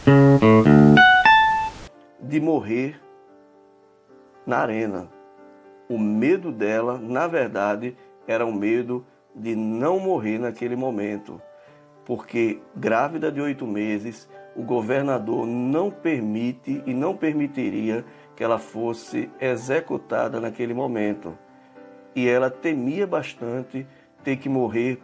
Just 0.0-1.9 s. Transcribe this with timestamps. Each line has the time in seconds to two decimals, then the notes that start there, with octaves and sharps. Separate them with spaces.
0.07 C#3
0.42 A2
0.66 D2
0.97 F#5
1.25 A5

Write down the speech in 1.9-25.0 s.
de morrer na arena. O medo dela, na verdade, era o medo de não morrer naquele momento, porque grávida de oito meses, o governador não permite e não permitiria que ela fosse executada naquele momento. E ela temia bastante ter que morrer